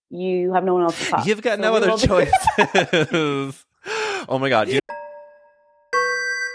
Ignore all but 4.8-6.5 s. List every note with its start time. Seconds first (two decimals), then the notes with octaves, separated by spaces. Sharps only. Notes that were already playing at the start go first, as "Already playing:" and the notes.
4.89 D5 A#5
5.93 B4 C#6 G6 B6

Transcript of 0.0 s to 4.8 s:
you have no one else to fuck. You've got So no other choices. oh my god! You